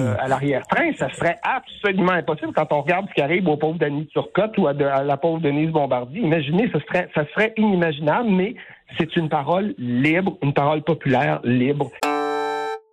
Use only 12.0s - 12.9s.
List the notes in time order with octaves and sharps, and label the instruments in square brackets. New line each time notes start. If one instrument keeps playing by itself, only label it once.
[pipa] D3 [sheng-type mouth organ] A4 G5